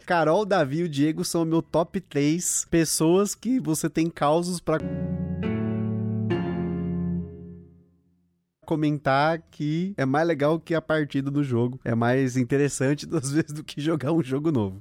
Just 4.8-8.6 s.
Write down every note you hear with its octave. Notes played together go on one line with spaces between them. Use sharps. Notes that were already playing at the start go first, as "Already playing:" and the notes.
Already playing: F2 D3 F#3 C#4
A2 F#3 A3
F2 C#3 F3 F4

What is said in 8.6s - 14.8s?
comentar que é mais legal que a partida do jogo. É mais interessante, às vezes, do que jogar um jogo novo.